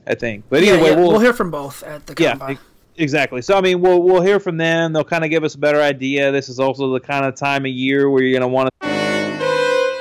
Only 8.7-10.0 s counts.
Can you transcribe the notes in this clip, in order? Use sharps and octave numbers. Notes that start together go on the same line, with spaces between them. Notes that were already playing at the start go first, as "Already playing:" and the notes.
G#1 F#3 D4 F#4
B4 C5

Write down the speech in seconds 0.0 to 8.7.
I think, but either yeah, way, yeah. We'll, we'll, hear from both at the combine. Yeah, exactly. So I mean, we'll we'll hear from them. They'll kind of give us a better idea. This is also the kind of time of year where you're going to want to